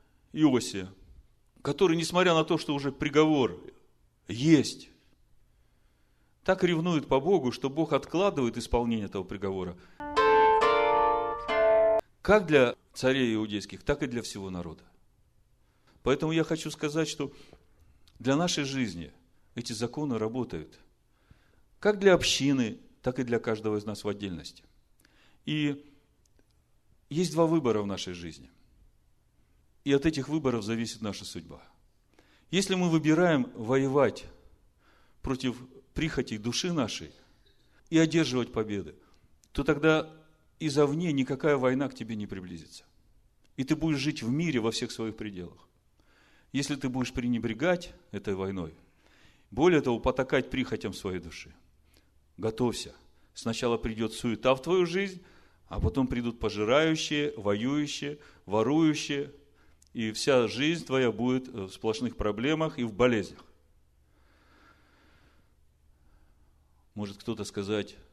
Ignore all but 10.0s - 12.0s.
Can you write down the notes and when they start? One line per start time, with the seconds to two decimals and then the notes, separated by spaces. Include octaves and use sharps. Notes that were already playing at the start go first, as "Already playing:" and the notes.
Already playing: D4
10.17 A4 C5
10.61 D4 F4 A4 A#4 D5
11.48 A3 D4 F4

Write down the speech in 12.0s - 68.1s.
как для царей иудейских, так и для всего народа. Поэтому я хочу сказать, что для нашей жизни эти законы работают. Как для общины, так и для каждого из нас в отдельности. И есть два выбора в нашей жизни. И от этих выборов зависит наша судьба. Если мы выбираем воевать против прихоти души нашей и одерживать победы, то тогда изовне никакая война к тебе не приблизится. И ты будешь жить в мире во всех своих пределах. Если ты будешь пренебрегать этой войной, более того, потакать прихотям своей души, готовься. Сначала придет суета в твою жизнь, а потом придут пожирающие, воюющие, ворующие, и вся жизнь твоя будет в сплошных проблемах и в болезнях. Может кто-то сказать,